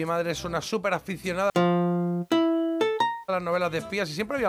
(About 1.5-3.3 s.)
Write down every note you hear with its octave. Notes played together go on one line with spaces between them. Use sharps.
F3
E4
A4
A#5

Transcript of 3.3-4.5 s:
a las novelas de espías y siempre había